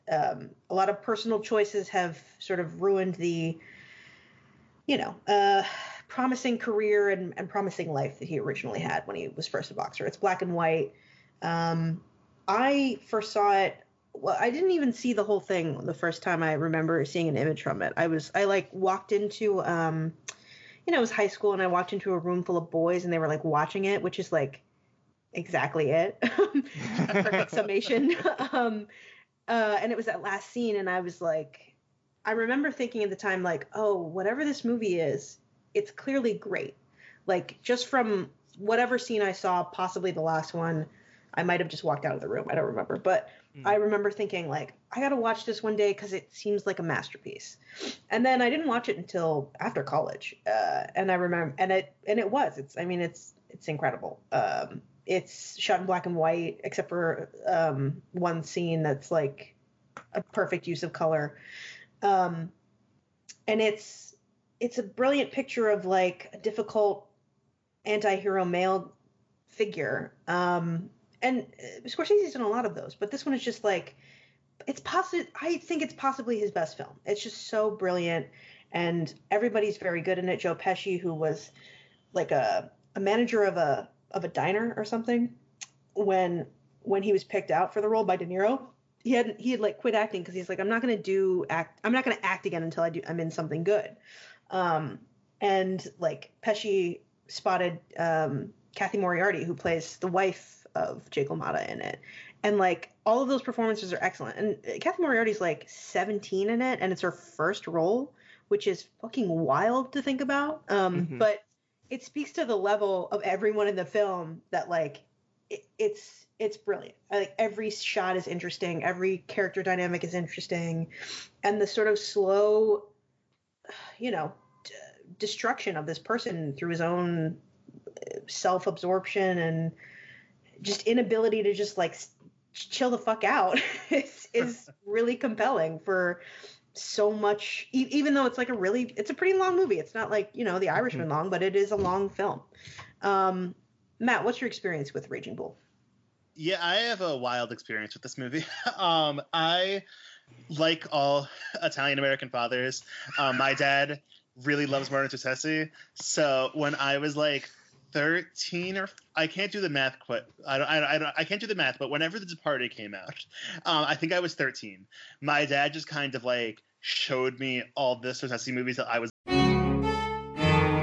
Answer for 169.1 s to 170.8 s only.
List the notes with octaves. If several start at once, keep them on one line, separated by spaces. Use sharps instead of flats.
C#2 C#3 F3 F#4
A4
F2 D#3 A4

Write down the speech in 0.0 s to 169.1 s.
Um, a lot of personal choices have sort of ruined the, you know, uh, promising career and, and, promising life that he originally had when he was first a boxer. It's black and white. Um, I first saw it well, I didn't even see the whole thing the first time I remember seeing an image from it. I was I like walked into um you know, it was high school and I walked into a room full of boys and they were like watching it, which is like exactly it. Perfect summation. um uh and it was that last scene and I was like I remember thinking at the time like, "Oh, whatever this movie is, it's clearly great." Like just from whatever scene I saw, possibly the last one, I might have just walked out of the room. I don't remember, but mm. I remember thinking like I got to watch this one day because it seems like a masterpiece. And then I didn't watch it until after college, uh, and I remember, and it and it was. It's I mean it's it's incredible. Um, it's shot in black and white, except for um, one scene that's like a perfect use of color, um, and it's it's a brilliant picture of like a difficult anti-hero male figure um, and uh, Scorsese's done a lot of those, but this one is just like it's possible. I think it's possibly his best film. It's just so brilliant, and everybody's very good in it. Joe Pesci, who was like a a manager of a of a diner or something when when he was picked out for the role by De Niro. He had he had like quit acting because he's like I'm not gonna do act I'm not gonna act again until I do I'm in something good. Um, and like Pesci spotted um, Cathy Moriarty who plays the wife of Jake LaMotta in it, and like all of those performances are excellent. And Kathy Moriarty's like 17 in it, and it's her first role, which is fucking wild to think about. Um, mm-hmm. But it speaks to the level of everyone in the film that like it, it's it's brilliant. Like every shot is interesting, every character dynamic is interesting, and the sort of slow, you know, d- destruction of this person through his own uh, self absorption and just inability to just like chill the fuck out is is really compelling for so much e- even though it's like a really it's a pretty long movie. It's not like you know the irishman mm-hmm. long but it is a long film. Um, matt what's your experience with raging bull? Yeah i have a wild experience with this movie. Um, i like all italian american fathers um, my dad really loves martin scorsese. So when i was like 13 or I can't do the math quite. I don't, I don't, I can't do the math, but whenever The Departed came out, um, I think I was 13. My dad just kind of like showed me all this Scorsese movies that I was